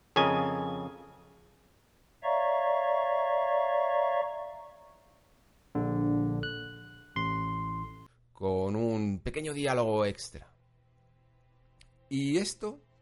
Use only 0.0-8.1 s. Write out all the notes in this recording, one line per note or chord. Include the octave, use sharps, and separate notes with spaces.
F2 C#3 A#4 D#5 G#5
C#5 D5 E5 F5 A#5 C#6
A#1 D3
F#6
A1 C6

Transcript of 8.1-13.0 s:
con un pequeño diálogo extra. Y esto